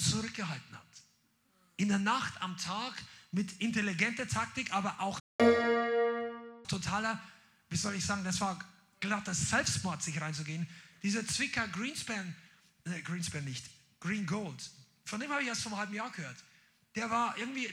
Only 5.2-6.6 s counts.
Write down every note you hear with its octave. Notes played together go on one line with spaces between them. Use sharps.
A#3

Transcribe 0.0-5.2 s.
zurückgehalten hat. In der Nacht, am Tag, mit intelligenter Taktik, aber auch